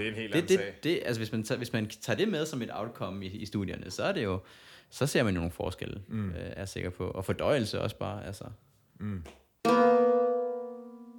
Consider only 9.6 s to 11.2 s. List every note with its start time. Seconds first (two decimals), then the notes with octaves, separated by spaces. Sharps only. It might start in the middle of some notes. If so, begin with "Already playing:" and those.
9.65 A#3 B3